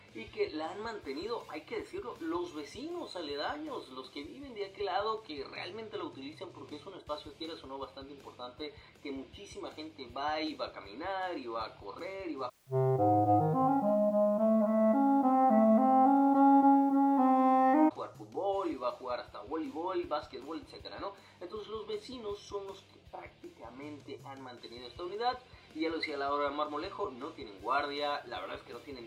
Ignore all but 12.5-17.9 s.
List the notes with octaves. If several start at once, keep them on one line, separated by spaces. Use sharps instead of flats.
C3
G#2
G#2
D#3
C4
C#4
G#3
G#3
A3
G#3
A3
C#4
C4
A3
C4
C#4
C#4
C#4
C#4
C4
D#4